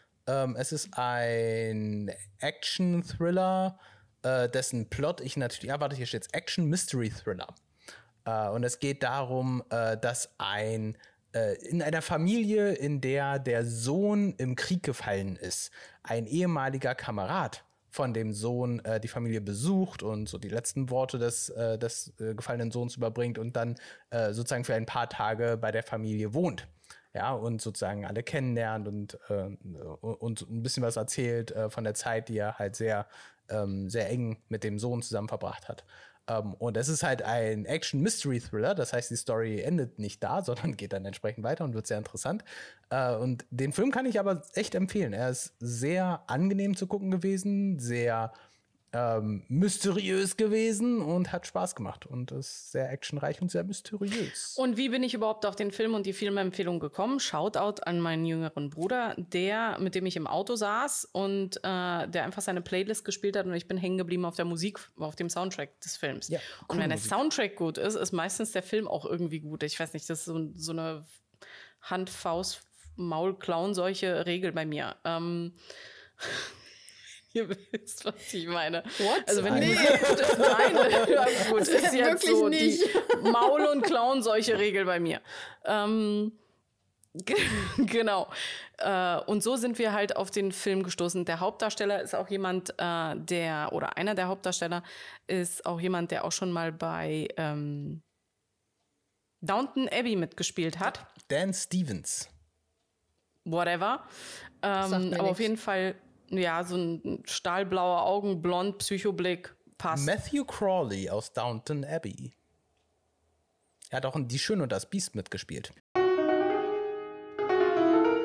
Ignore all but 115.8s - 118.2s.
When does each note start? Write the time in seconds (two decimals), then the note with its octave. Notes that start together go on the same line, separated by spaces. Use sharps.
115.95 F#4
116.17 D#4
116.29 F#4
116.40 G4
116.50 G#4
117.39 G#4
117.49 F#4
117.60 F4
117.76 E4
117.93 A4
118.04 A#4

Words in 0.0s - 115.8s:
Ähm, es ist ein Action-Thriller, äh, dessen Plot ich natürlich, ja, warte, hier steht Action-Mystery-Thriller. Äh, und es geht darum, äh, dass ein in einer Familie, in der der Sohn im Krieg gefallen ist, ein ehemaliger Kamerad von dem Sohn äh, die Familie besucht und so die letzten Worte des, äh, des äh, gefallenen Sohns überbringt und dann äh, sozusagen für ein paar Tage bei der Familie wohnt. Ja, und sozusagen alle kennenlernt und, äh, und ein bisschen was erzählt äh, von der Zeit, die er halt sehr, ähm, sehr eng mit dem Sohn zusammen verbracht hat. Ähm, und es ist halt ein Action-Mystery-Thriller, das heißt, die Story endet nicht da, sondern geht dann entsprechend weiter und wird sehr interessant. Äh, und den Film kann ich aber echt empfehlen. Er ist sehr angenehm zu gucken gewesen, sehr ähm, mysteriös gewesen und hat Spaß gemacht und ist sehr actionreich und sehr mysteriös. Und wie bin ich überhaupt auf den Film und die Filmempfehlung gekommen? Shoutout an meinen jüngeren Bruder, der, mit dem ich im Auto saß und äh, der einfach seine Playlist gespielt hat und ich bin hängen geblieben auf der Musik, auf dem Soundtrack des Films. Ja, und wenn der Musik. Soundtrack gut ist, ist meistens der Film auch irgendwie gut. Ich weiß nicht, das ist so, so eine Hand, Faust, Maul, Clown, solche Regel bei mir. Ähm, Ihr wisst, was ich meine. What? Also wenn Nee. die Musik gut ist, nein, ja, gut, ist jetzt wirklich so nicht. die Maul- und Clown-Seuche-Regel bei mir. Ähm, genau. Äh, und so sind wir halt auf den Film gestoßen. Der Hauptdarsteller ist auch jemand, äh, der, oder einer der Hauptdarsteller ist auch jemand, der auch schon mal bei ähm, Downton Abbey mitgespielt hat. Dan Stevens. Whatever. Ähm, aber auf nix. jeden Fall, ja, so ein stahlblauer Augen, blond, Psychoblick, passt. Matthew Crawley aus Downton Abbey. Er hat auch in Die Schöne und das Biest mitgespielt.